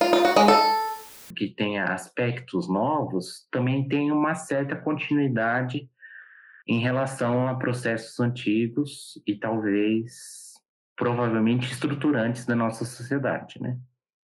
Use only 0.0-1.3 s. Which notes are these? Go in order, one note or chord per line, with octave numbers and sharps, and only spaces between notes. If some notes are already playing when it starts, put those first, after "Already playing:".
F4
F4
F#4
G#3
A4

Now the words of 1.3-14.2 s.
que tem aspectos novos, também tem uma certa continuidade em relação a processos antigos e talvez provavelmente estruturantes da nossa sociedade, né?